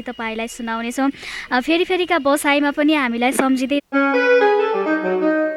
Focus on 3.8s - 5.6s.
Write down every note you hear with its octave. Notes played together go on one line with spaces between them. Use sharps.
C#4
B4
G#4
A4
G3
D#4
F#3
D#4